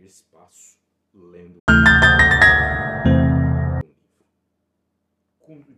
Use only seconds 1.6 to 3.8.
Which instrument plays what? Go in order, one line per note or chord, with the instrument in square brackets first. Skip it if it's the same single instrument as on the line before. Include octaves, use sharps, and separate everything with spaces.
[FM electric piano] D2 C3 E3 A3 [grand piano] F6 G6
[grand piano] G6 A6
G6 A6
A#6
A6
G#6 A#6
[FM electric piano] E2 C3 E3 A3 C4